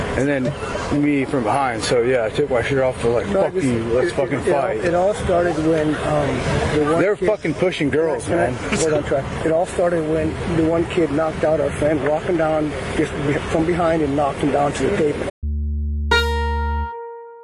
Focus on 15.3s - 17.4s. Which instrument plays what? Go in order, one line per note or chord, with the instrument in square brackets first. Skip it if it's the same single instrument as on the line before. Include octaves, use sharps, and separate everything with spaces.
[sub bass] D2
[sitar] A#4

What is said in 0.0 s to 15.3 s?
And then me from behind. So yeah, I took my shirt off for like, No, fuck you, let's it- fucking it, it all- fight. It all started when um, the one They were kid- fucking pushing girls, I- man. Hold on, track. It all started when the one kid knocked out our friend, walking down just from behind and knocked him down to the pavement.